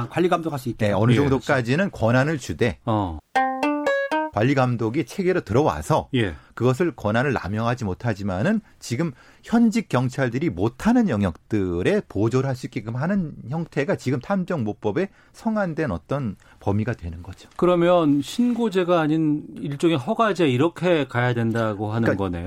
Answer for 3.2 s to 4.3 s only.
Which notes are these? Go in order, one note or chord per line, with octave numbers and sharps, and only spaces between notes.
C4
D4
C#5
D#4